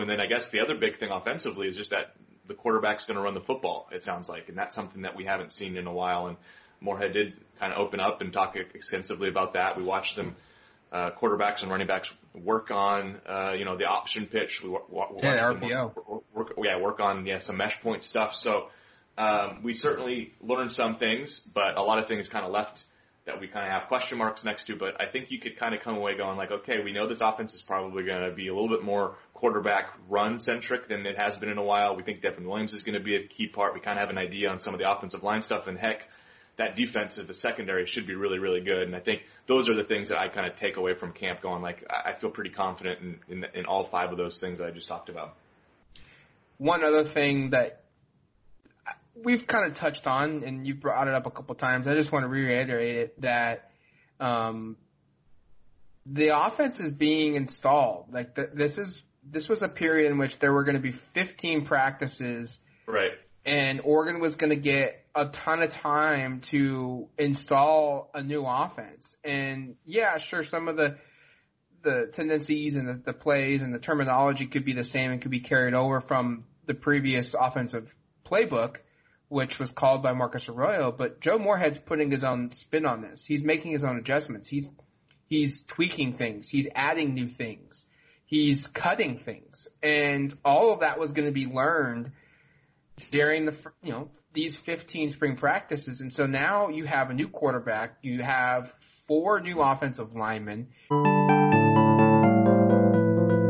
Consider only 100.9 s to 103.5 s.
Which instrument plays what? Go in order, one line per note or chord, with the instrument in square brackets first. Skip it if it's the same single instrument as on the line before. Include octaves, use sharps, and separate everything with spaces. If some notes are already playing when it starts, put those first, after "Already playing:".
Already playing: [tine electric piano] D3 B5
G3 A5
D3 G5
A2 A5
A2 B5
A2 A5
G3 F5
G3 C5
A2 B4
F3 B4
F3
B4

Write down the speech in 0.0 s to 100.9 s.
And then I guess the other big thing offensively is just that the quarterback's going to run the football. It sounds like, and that's something that we haven't seen in a while. And Moorhead did kind of open up and talk extensively about that. We watched them uh, quarterbacks and running backs work on, uh, you know, the option pitch. We yeah, RPO. Work, work, yeah, work on yeah some mesh point stuff. So um, we certainly learned some things, but a lot of things kind of left that we kind of have question marks next to. But I think you could kind of come away going like, okay, we know this offense is probably going to be a little bit more quarterback run centric than it has been in a while. We think Devon Williams is going to be a key part. We kind of have an idea on some of the offensive line stuff, and heck that defense of the secondary should be really, really good. And I think those are the things that I kind of take away from camp going like, I feel pretty confident in, in, in all five of those things that I just talked about. One other thing that we've kind of touched on and you brought it up a couple times. I just want to reiterate it that, um, the offense is being installed. Like the, this is, this was a period in which there were going to be 15 practices. Right. And Oregon was going to get a ton of time to install a new offense. And yeah, sure, some of the the tendencies and the, the plays and the terminology could be the same and could be carried over from the previous offensive playbook. which was called by Marcus Arroyo, but Joe Moorhead's putting his own spin on this. He's making his own adjustments. He's, he's tweaking things. He's adding new things. He's cutting things. And all of that was going to be learned during the, you know, these 15 spring practices. And so now you have a new quarterback. You have four new offensive linemen.